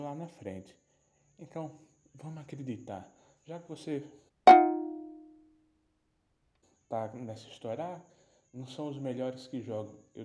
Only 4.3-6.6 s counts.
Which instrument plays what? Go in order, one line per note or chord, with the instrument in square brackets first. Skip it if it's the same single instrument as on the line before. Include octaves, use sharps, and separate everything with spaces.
[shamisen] D#4 F4 F#5